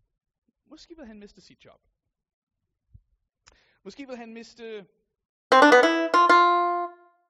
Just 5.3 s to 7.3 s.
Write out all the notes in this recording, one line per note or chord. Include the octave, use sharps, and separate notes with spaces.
C4
D4
B3
E4
F4
F4